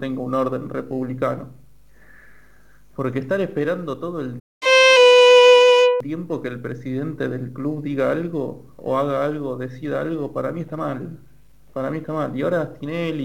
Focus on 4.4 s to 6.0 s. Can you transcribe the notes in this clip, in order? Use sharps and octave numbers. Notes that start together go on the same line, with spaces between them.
C5
B4